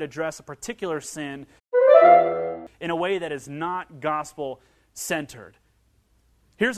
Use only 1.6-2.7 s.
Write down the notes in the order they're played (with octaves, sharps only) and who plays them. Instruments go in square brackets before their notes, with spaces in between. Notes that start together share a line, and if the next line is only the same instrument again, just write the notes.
[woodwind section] B4
C5
D5
E5
E2 F4 F5